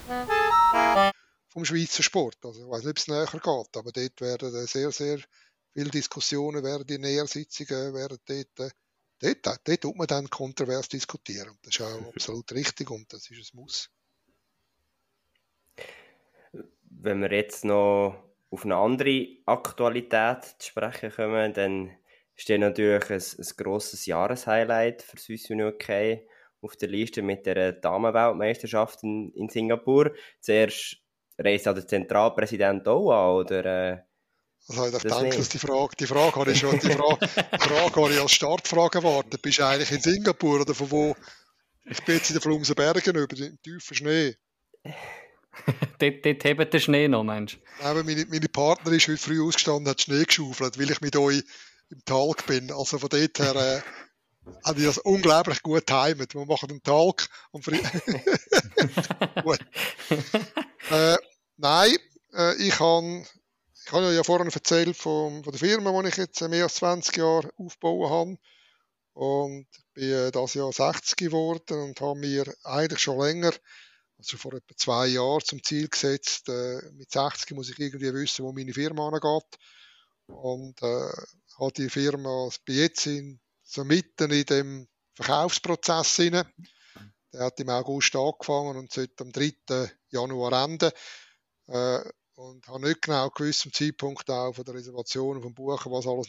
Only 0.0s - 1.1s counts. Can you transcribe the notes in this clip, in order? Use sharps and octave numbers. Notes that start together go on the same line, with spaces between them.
B3
G#4 A4 A5
A#5 E6
A#3 E4 G#4
G3 D5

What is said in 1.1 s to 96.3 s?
vom Schweizer Sport. Also ich weiß nicht, ob es näher geht, aber dort werden sehr, sehr viele Diskussionen werden in Nähersitzungen, werden dort, äh, dort, dort tut man dann kontrovers diskutieren. Das ist auch absolut richtig und das ist ein Muss. Wenn wir jetzt noch auf eine andere Aktualität zu sprechen kommen, dann steht natürlich ein, ein grosses Jahreshighlight für Swiss Union UK auf der Liste mit der Damenweltmeisterschaft in, in Singapur. Zuerst reist ja der Zentralpräsident auch an, oder äh, also ich denke, dass die Frage, die Frage habe ich schon, die Frage, Frage habe ich als Startfrage erwartet. Bist du eigentlich in Singapur oder von wo? Ich bin jetzt in den Flumsen Bergen über den tiefen Schnee. dort, dort hebt der Schnee noch, Mensch. Nein, meine, meine Partnerin ist heute früh ausgestanden, hat Schnee geschaufelt, weil ich mit euch im Talk bin. Also von dort her, äh, habe ich das unglaublich gut timet. Wir machen einen Talk und gut. Äh, nein, äh, ich habe ich habe ja vorhin erzählt von, von der Firma, die ich jetzt mehr als 20 Jahre aufgebaut habe. Und bin das Jahr 60 geworden und habe mir eigentlich schon länger, also vor etwa zwei Jahren, zum Ziel gesetzt, äh, mit 60 muss ich irgendwie wissen, wo meine Firma angeht. Und äh, habe die Firma, bin jetzt in, so mitten in dem Verkaufsprozess hinein. Der hat im August angefangen und sollte am 3. Januar enden. Äh, und habe nicht genau gewusst zum Zeitpunkt auch von der Reservation, vom Buchen, was alles